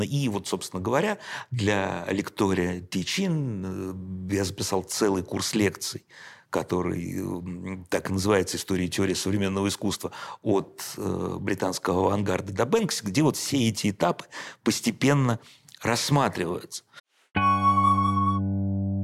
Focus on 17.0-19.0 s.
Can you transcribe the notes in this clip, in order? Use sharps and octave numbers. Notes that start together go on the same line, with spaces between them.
G2 F#5 G#5 C#6